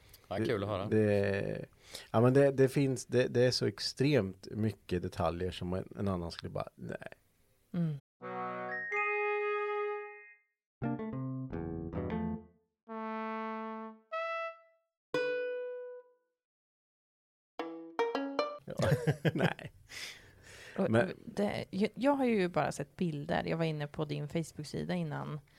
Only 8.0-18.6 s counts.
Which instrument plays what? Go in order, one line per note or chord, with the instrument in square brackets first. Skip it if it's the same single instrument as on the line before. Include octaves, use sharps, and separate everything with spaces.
[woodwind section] B2 F#3
[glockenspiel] G#6 A#6
[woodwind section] G#4 [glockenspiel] C7 D#7
[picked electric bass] C3 A#3 D4
A3
C3
F#1 E2
E2 G2 B2
E2 F3 A3
[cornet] A3
E5
[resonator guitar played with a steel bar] B4
[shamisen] E3
A#4
C#4
D5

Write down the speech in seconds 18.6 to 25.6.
Ja, nej. Men- det, jag- jag har ju bara sett bilder. Jag var inne på din Facebook-sida innan,